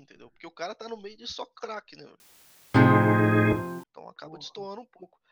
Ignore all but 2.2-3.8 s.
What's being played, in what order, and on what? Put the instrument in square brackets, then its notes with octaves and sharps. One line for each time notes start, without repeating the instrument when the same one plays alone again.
[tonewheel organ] A2 D#4 G#4 [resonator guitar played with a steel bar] C3 F3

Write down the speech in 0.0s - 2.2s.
entendeu? Porque o cara tá no meio de só craque, né?